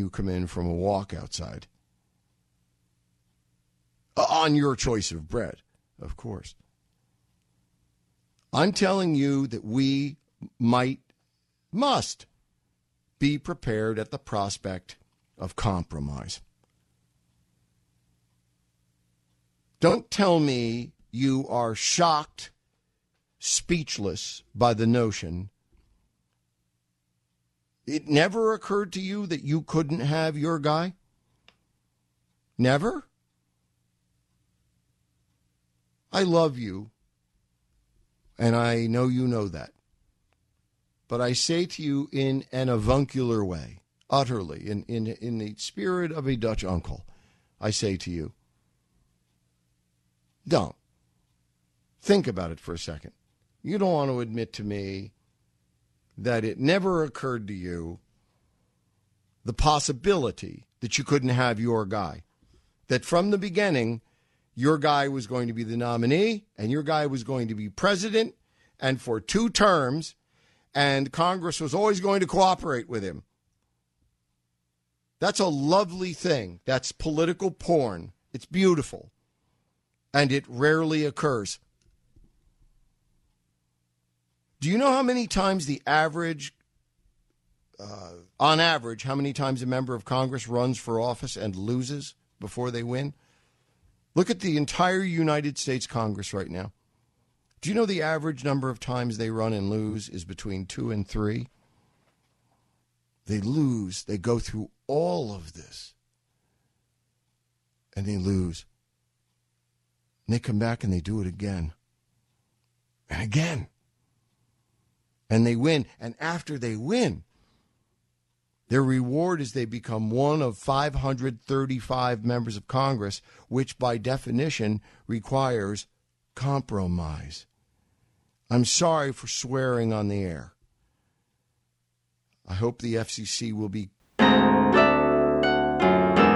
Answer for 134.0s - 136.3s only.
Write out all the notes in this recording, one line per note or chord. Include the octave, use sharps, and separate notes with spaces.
D2 G#2 C4 A#5
F#4 A4 D5 E5
F#5
F#2 F4
E2 G#2 D4 A#4 E6